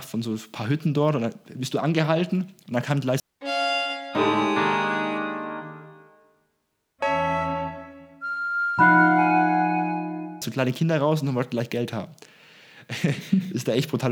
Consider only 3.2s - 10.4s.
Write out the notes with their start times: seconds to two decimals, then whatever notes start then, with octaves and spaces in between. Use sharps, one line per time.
3.42 C#4 F5
4.15 A2 D3 G#3 D#4 G4 A4 D#6
4.56 D#3 A#3 D4
7.02 E2 C#4 C#5 E5 A5
8.21 F6
8.79 F3 D#4 F4 F#5 B5 F#6
9.17 G#5